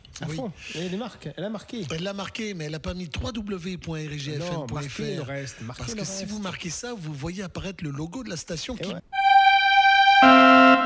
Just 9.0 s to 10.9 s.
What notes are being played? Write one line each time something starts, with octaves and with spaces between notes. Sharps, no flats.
G5
C4 E5 F5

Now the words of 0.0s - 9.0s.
à Oui. fond. Elle marque, elle a marqué. Elle l'a marqué, mais elle n'a pas mis Non, www.rgfm.fr. le reste, Parce que le si reste. vous marquez ça, vous voyez apparaître le logo de la station Et qui ouais.